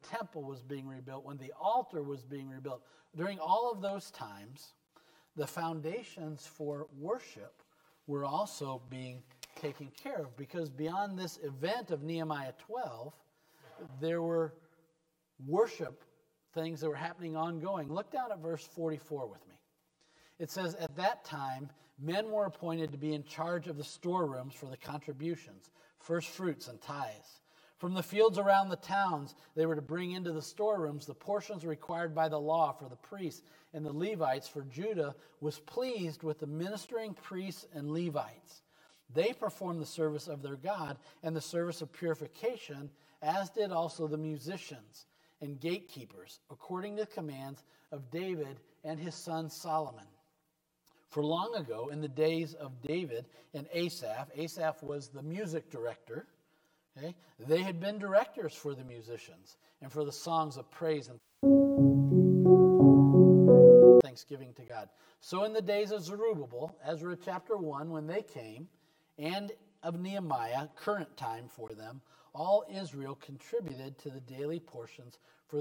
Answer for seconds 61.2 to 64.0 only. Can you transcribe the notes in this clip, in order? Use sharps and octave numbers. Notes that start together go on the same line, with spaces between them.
C#4
C#3
F#3
F#4
C#3
F#3
B3
F#4